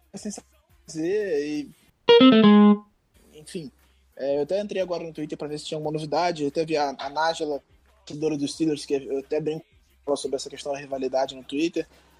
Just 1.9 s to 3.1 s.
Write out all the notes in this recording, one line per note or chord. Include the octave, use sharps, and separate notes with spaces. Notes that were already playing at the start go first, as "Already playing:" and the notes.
A#4
C4
A3
G#3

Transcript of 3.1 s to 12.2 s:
enfim. É, eu até entrei agora no Twitter para ver se tinha alguma novidade. Eu teve a, a Nájila, torcedora dos Steelers, que eu até brinco sobre essa questão da rivalidade no Twitter,